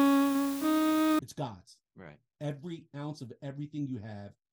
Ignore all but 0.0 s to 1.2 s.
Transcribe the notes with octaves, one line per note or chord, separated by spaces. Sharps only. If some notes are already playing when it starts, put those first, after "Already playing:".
Already playing: C#4
D#4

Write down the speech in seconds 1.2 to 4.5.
it's god's. Right. every ounce of everything you have